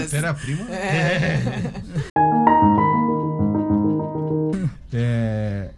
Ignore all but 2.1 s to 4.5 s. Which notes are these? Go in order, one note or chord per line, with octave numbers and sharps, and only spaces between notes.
D#3 G#5
A#3
D#4 A#5
G#2
D#3 B5
A#3
D#3
D#3
G#2
D#4
G#2
D#3
D#4
D#3
D#3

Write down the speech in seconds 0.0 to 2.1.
Matéria-prima. É.